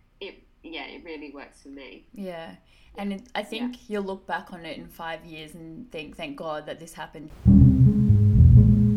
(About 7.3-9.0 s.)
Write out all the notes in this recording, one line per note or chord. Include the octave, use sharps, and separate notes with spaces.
D#1 G3 C#4
C3
G#3
G#2
B1 E2
A#2 G#3